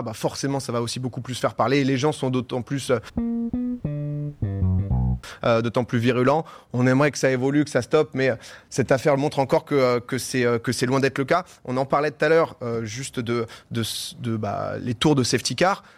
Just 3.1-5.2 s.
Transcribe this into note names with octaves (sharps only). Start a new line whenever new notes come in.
A#3
B3
D3
G2
F#2
G2
B1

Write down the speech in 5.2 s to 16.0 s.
d'autant plus virulents. On aimerait ça évolue, que ça stoppe, mais euh, cette affaire montre encore que, euh, que c'est euh, que c'est loin d'être le cas. On en parlait tout à l'heure, juste de, de, de bah, les tours de safety car.